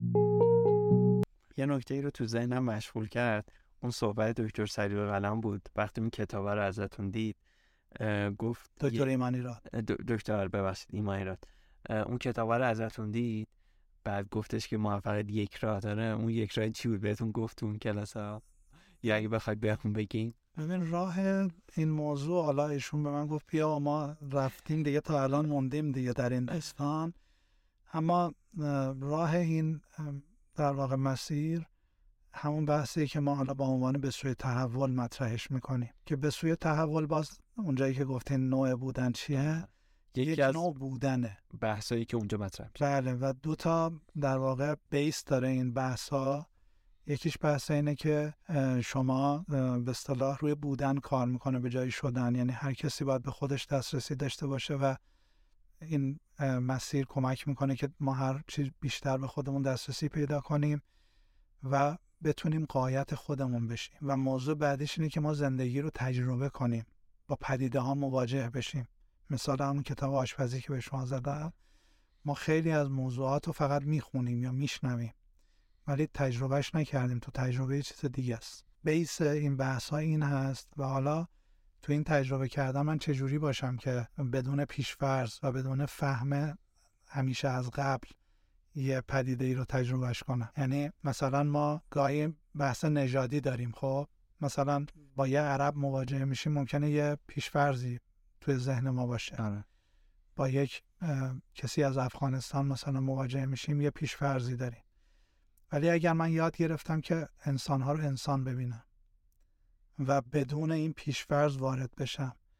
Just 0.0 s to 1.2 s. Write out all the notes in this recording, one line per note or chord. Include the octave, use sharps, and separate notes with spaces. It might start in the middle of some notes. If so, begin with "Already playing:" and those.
Already playing: A#2 F3
G#4
A#4
G#4
B2 F#3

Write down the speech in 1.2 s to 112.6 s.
یه نکته ای رو تو ذهنم مشغول کرد. اون صحبت دکتر سریع قلم بود. وقتی این کتاب رو ازتون دید گفت دکتر ایمانی راد. دکتر ببخشید ایمانی راد. اون کتاب رو ازتون دید بعد گفتش که موفقیت یک راه داره. اون یک راه چی بود؟ بهتون گفت اون کلاس ها یا اگه بخواید بهتون بگین؟ ببین راه این موضوع حالا ایشون به من گفت بیا ما رفتیم دیگه تا الان موندیم دیگه در این استان. اما راه این در واقع مسیر همون بحثی که ما حالا با عنوان به سوی تحول مطرحش می‌کنیم. که به سوی تحول باز اونجایی که گفتین نوع بودن چیه؟ یکی یک از نوع بودنه. بحثایی که اونجا مطرح بله و دو تا در واقع بیس داره این بحث ها یکیش بحث اینه که شما به اصطلاح روی بودن کار می‌کنه به جای شدن. یعنی هر کسی باید به خودش دسترسی داشته باشه و این مسیر کمک می‌کنه که ما هر چیز بیشتر به خودمون دسترسی پیدا کنیم و بتونیم قایت خودمون بشیم. و موضوع بعدیش اینه که ما زندگی رو تجربه کنیم. با پدیده ها مواجه بشیم. مثال همون کتاب آشپزی که به شما زدم. ما خیلی از موضوعات رو فقط می‌خونیم یا میشنویم. ولی تجربهش نکردیم تو تجربه چیز دیگه است. بیس این بحث ها این هست و حالا تو این تجربه کردم من چجوری باشم که بدون پیشفرض و بدون فهم همیشه از قبل یه پدیده ای رو تجربهش کنم. یعنی مثلا ما گاهی بحث نژادی داریم خب؟ مثلا با یه عرب مواجه میشیم ممکنه یه پیشفرزی توی ذهن ما باشه. آره. با یک کسی از افغانستان مثلا مواجه میشیم یه پیشفرزی داریم. ولی اگر من یاد گرفتم که انسانها رو انسان ببینم و بدون این پیشفرز وارد بشم